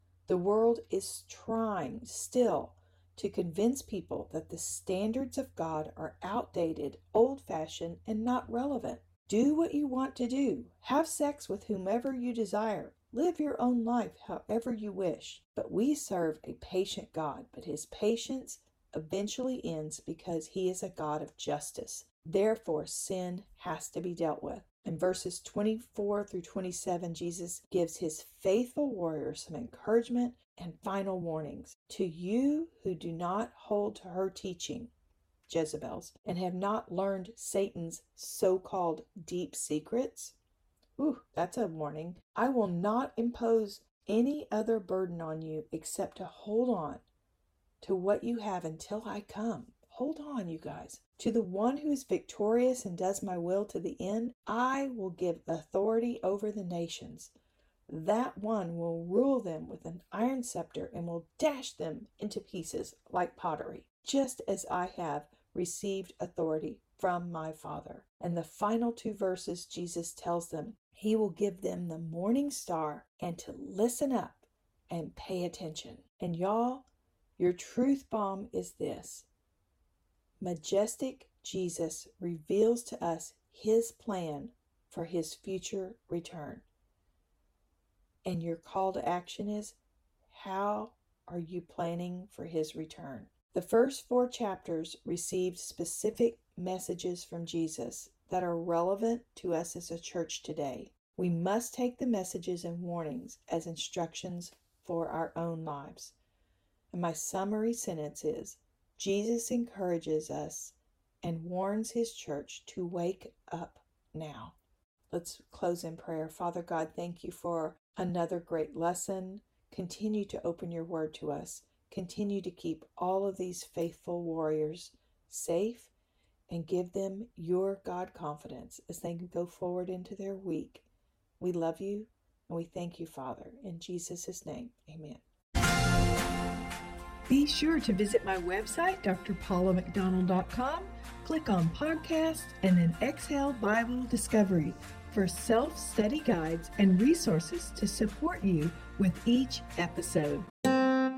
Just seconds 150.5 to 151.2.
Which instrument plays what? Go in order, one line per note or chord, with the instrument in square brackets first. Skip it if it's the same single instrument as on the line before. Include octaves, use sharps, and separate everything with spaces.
[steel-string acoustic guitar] C4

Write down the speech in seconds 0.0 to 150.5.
The world is trying still to convince people that the standards of God are outdated, old fashioned, and not relevant. Do what you want to do. Have sex with whomever you desire. Live your own life however you wish. But we serve a patient God, but his patience eventually ends because he is a God of justice. Therefore, sin has to be dealt with. In verses 24 through 27, Jesus gives his faithful warriors some encouragement and final warnings. To you who do not hold to her teaching, Jezebel's, and have not learned Satan's so called deep secrets, ooh, that's a warning. I will not impose any other burden on you except to hold on to what you have until I come. Hold on, you guys. To the one who is victorious and does my will to the end, I will give authority over the nations. That one will rule them with an iron scepter and will dash them into pieces like pottery, just as I have received authority from my Father. And the final two verses, Jesus tells them, He will give them the morning star and to listen up and pay attention. And y'all, your truth bomb is this Majestic Jesus reveals to us his plan for his future return. And your call to action is how are you planning for his return? The first four chapters received specific messages from Jesus that are relevant to us as a church today. We must take the messages and warnings as instructions for our own lives. And my summary sentence is Jesus encourages us and warns his church to wake up now. Let's close in prayer. Father God, thank you for another great lesson. Continue to open your word to us. Continue to keep all of these faithful warriors safe and give them your God confidence as they go forward into their week. We love you and we thank you, Father. In Jesus' name, amen. Be sure to visit my website, drpaulamcdonald.com. Click on podcast and then Exhale Bible Discovery for self study guides and resources to support you with each episode.